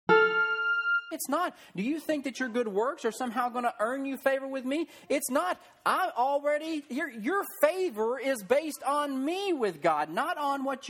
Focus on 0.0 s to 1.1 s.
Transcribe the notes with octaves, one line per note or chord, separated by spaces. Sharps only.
A4 F6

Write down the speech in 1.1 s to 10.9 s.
It's not. Do you think that your good works are somehow going to earn you favor with me? It's not. I already your your favor is based on me with God, not on what